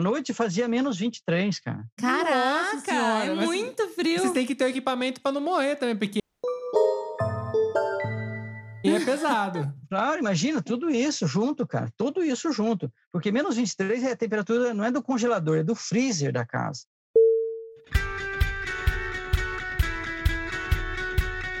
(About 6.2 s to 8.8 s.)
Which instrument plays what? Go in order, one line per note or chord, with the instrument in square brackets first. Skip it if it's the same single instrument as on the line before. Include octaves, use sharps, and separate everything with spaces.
[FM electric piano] B4 D6
G#4 A4 C5 D#5 A#5
G2 A#2 E5 C6 D#6 A6
A4
G4 D5 E5 A5 F6 G6
A2 B6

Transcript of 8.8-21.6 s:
é pesado. Claro, imagina, tudo isso junto, cara. Tudo isso junto. Porque menos 23 é a temperatura, não é do congelador, é do freezer da casa.